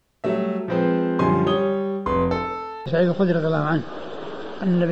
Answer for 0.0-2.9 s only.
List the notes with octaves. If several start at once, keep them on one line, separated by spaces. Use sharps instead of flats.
F#3 G3 A3 E5
F3 G#3 C4 B4 C5
F#2 D3 F3 G3 G#5 C6
G3 C#5 D#6 G7
F1 B4 C6
A4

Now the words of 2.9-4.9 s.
سعيد الخدري رضي الله عنه. أن النبي